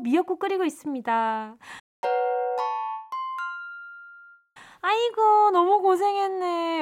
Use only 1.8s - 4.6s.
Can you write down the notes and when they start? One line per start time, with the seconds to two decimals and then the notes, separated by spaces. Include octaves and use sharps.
2.03 B4 C#5 F#5 A#5
2.58 A5 B5 C#6
3.12 C6
3.38 F6